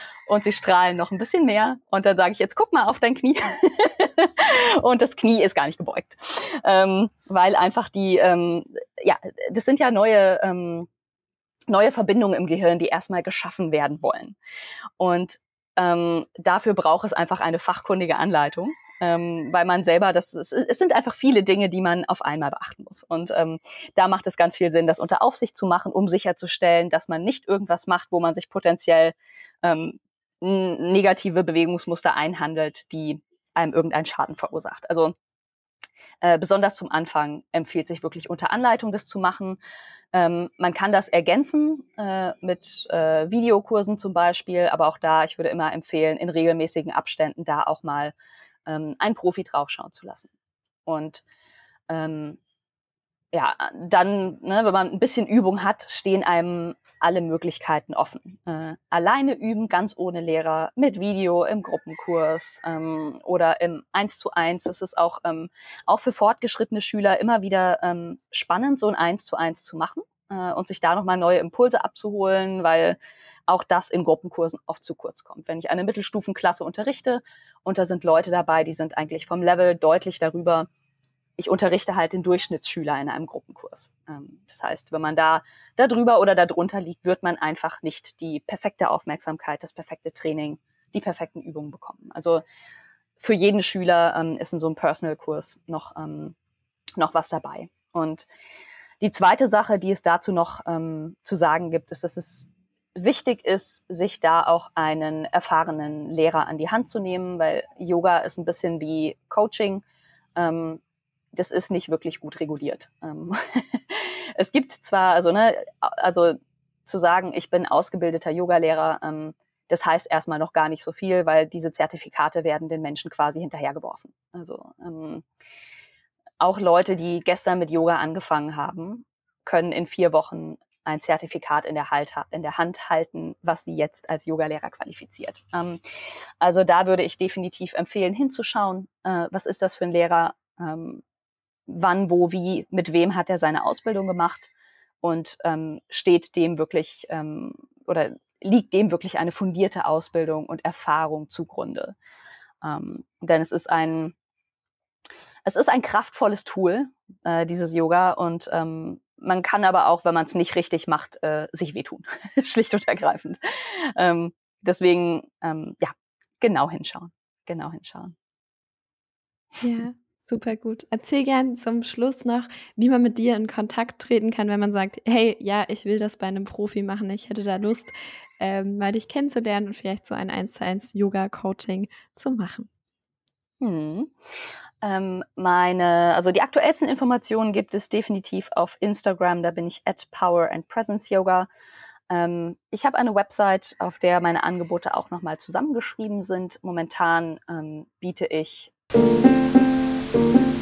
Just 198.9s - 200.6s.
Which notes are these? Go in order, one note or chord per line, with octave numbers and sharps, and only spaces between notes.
D2 D3 F3 A#3
C4
C4
D#2 D3 F3 A#3
C4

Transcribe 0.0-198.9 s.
Und sie strahlen noch ein bisschen mehr. Und dann sage ich, jetzt guck mal auf dein Knie. und das Knie ist gar nicht gebeugt. Ähm, weil einfach die, ähm, ja, das sind ja neue ähm, neue Verbindungen im Gehirn, die erstmal geschaffen werden wollen. Und ähm, dafür braucht es einfach eine fachkundige Anleitung, ähm, weil man selber, das ist, es sind einfach viele Dinge, die man auf einmal beachten muss. Und ähm, da macht es ganz viel Sinn, das unter Aufsicht zu machen, um sicherzustellen, dass man nicht irgendwas macht, wo man sich potenziell ähm, negative Bewegungsmuster einhandelt, die einem irgendeinen Schaden verursacht. Also äh, besonders zum Anfang empfiehlt sich wirklich unter Anleitung das zu machen. Ähm, man kann das ergänzen äh, mit äh, Videokursen zum Beispiel, aber auch da, ich würde immer empfehlen, in regelmäßigen Abständen da auch mal ähm, einen Profi draufschauen zu lassen. Und ähm, ja, dann, ne, wenn man ein bisschen Übung hat, stehen einem alle Möglichkeiten offen. Äh, alleine üben, ganz ohne Lehrer, mit Video im Gruppenkurs ähm, oder im 1 zu 1. Das ist auch, ähm, auch für fortgeschrittene Schüler immer wieder ähm, spannend, so ein 1 zu 1 zu machen äh, und sich da nochmal neue Impulse abzuholen, weil auch das in Gruppenkursen oft zu kurz kommt. Wenn ich eine Mittelstufenklasse unterrichte und da sind Leute dabei, die sind eigentlich vom Level deutlich darüber, ich unterrichte halt den Durchschnittsschüler in einem Gruppenkurs. Ähm, das heißt, wenn man da da drüber oder da drunter liegt, wird man einfach nicht die perfekte Aufmerksamkeit, das perfekte Training, die perfekten Übungen bekommen. Also für jeden Schüler ähm, ist in so einem Personal-Kurs noch, ähm, noch was dabei. Und die zweite Sache, die es dazu noch zu sagen gibt, ist, dass es wichtig ist, sich da auch einen erfahrenen Lehrer an die Hand zu nehmen, weil Yoga ist ein bisschen wie Coaching. Das ist nicht wirklich gut reguliert. Ähm es gibt zwar, also, ne, also zu sagen, ich bin ausgebildeter Yogalehrer, ähm, das heißt erstmal noch gar nicht so viel, weil diese Zertifikate werden den Menschen quasi hinterhergeworfen. Also ähm, auch Leute, die gestern mit Yoga angefangen haben, können in vier Wochen ein Zertifikat in der, halt, in der Hand halten, was sie jetzt als Yogalehrer qualifiziert. Ähm, also da würde ich definitiv empfehlen, hinzuschauen, äh, was ist das für ein Lehrer, ähm, wann, wo, wie, mit wem hat er seine Ausbildung gemacht und ähm, steht dem wirklich ähm, oder liegt dem wirklich eine fundierte Ausbildung und Erfahrung zugrunde. Ähm, denn es ist ein es ist ein kraftvolles Tool, äh, dieses Yoga, und ähm, man kann aber auch, wenn man es nicht richtig macht, äh, sich wehtun, schlicht und ergreifend. Ähm, deswegen, ähm, ja, genau hinschauen, genau hinschauen. Ja, Super gut. Erzähl gern zum Schluss noch, wie man mit dir in Kontakt treten kann, wenn man sagt, hey, ja, ich will das bei einem Profi machen, ich hätte da Lust, ähm, mal dich kennenzulernen und vielleicht so ein 1 zu 1 Yoga-Coaching zu machen. Hm. Ähm, meine, also die aktuellsten Informationen gibt es definitiv auf Instagram, da bin ich at Power and Presence Yoga. Ähm, ich habe eine Website, auf der meine Angebote auch nochmal zusammengeschrieben sind. Momentan ähm, biete ich